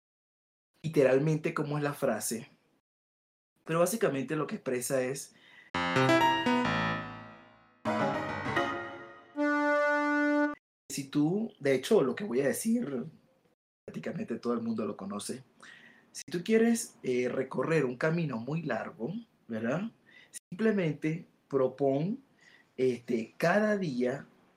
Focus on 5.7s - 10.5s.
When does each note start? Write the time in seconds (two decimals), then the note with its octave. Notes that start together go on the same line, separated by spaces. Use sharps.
5.74 F2
5.96 C3
6.09 E4
6.21 A#5
6.46 B3
6.65 A1
7.85 A2 D#4 B4 F5
7.99 D3 G3 G#3 C#4
8.13 G1 D#4 D#5
8.29 G1
8.45 C#2 A2 A3
8.56 C#4 F4 D#6 A#6 F#7
9.37 D4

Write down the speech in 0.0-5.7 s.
literalmente cómo es la frase, pero básicamente lo que expresa es,